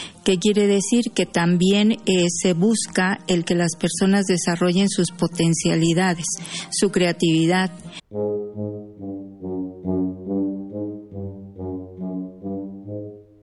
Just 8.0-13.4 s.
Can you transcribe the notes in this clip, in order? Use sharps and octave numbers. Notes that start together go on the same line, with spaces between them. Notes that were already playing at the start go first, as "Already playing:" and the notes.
G#2
G#2
G2
F#2
F#2
G2
G#2
G2
F#2
F#2
G2
G#2